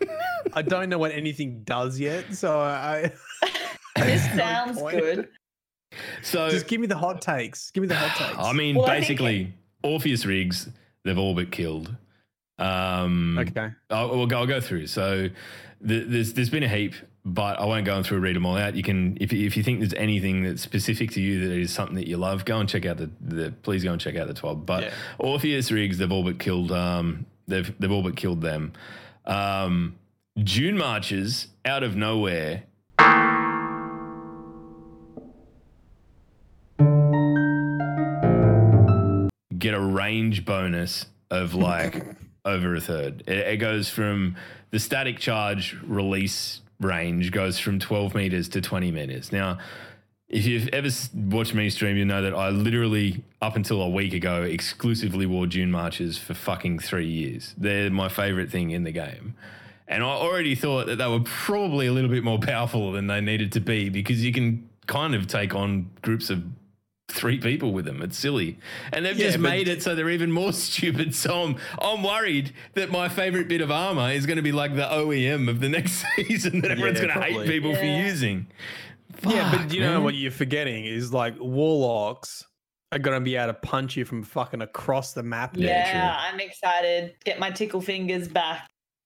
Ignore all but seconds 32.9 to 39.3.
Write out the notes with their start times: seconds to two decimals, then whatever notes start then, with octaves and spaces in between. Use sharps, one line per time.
32.99 D#3 E3 A3 A#3
36.79 D3
37.13 A#5
37.36 G6
37.80 F5
37.97 D#4
38.22 A#1
38.42 A2
38.72 G2
38.88 E6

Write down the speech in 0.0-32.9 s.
I don't know what anything does yet, so I This no sounds point. good. so just give me the hot takes. Give me the hot takes. I mean, Well, I think basically, Orpheus rigs they've all but killed. Um, okay. I'll, we'll go, I'll go through. So th- there's there's been a heap, but I won't go through read them all out. You can if you- if you think there's anything that's specific to you that is something that you love, go and check out the, the please go and check out the TWAB. But Yeah. Orpheus rigs they've all but killed. Um, they've they've all but killed them. Um, June marches out of nowhere